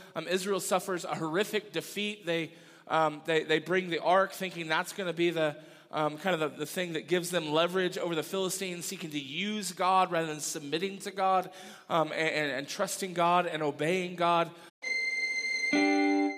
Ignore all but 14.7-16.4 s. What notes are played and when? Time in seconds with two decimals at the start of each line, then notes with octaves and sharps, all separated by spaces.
14.84 C7
15.73 D4 G4